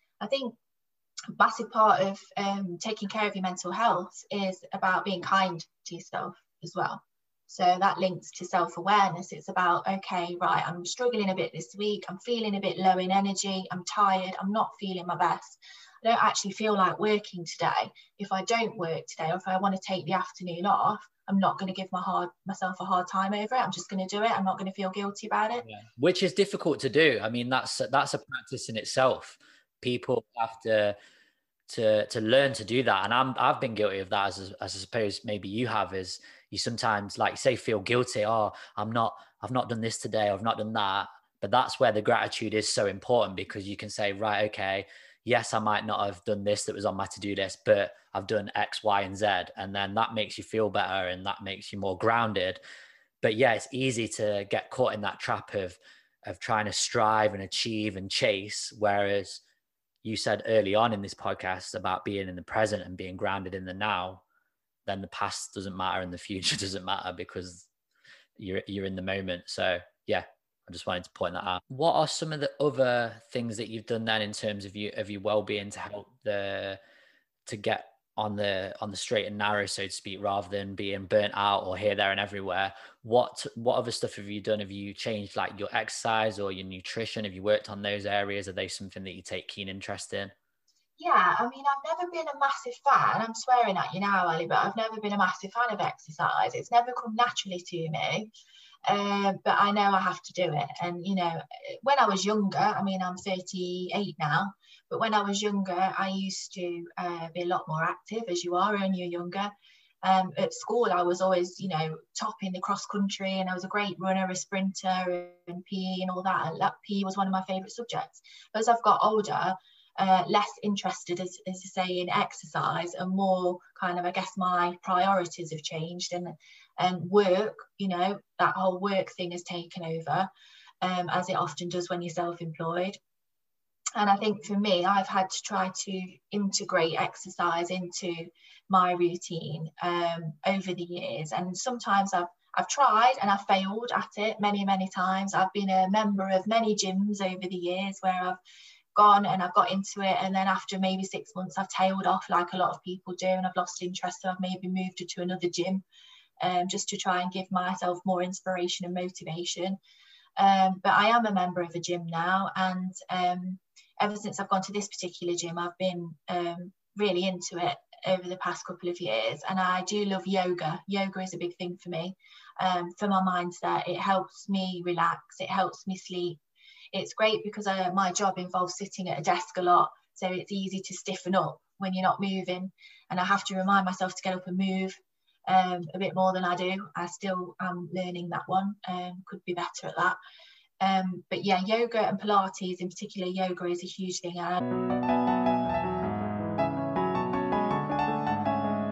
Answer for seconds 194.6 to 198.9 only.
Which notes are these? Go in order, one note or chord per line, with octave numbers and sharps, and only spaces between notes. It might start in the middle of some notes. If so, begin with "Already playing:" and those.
Already playing: B2 B3 C#5 E5
F#3
B2 D5 F#5
A5
B3 E5 G#5
F#3 F#5 A5
B2 E5 G#5
E2 A5
E5 G#5
F#3
G#2
G#3
E3
C#3 E5 G#5
C#4
F#3 G#5 B5
B2 A5 C#6
C#4 A5 C#6
G#3 G#5 B5
D3 A5 C#6
D4 G#5
F#5 A5
A3
G#2 F#5 A5
C#4 E5 G#5
G#3